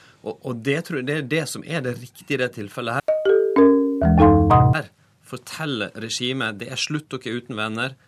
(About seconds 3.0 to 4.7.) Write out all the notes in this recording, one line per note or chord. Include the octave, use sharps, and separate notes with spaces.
D#5
G4 A4
C#4 A#4
D#2 E3 G#3
F#2 D#4 A4 F5 C6
A2 C3 D#5 F#5 C6 D#6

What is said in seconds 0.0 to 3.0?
Og, og det, tror jeg, det er det som er det riktige i det tilfellet